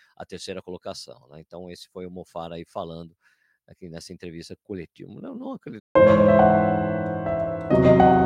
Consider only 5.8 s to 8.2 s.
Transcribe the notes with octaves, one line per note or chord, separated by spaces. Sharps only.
G#2 E3 C5
C#5
C#5
E5
F#5
E5
E2 C3 F#3 D#5
D#5
F#5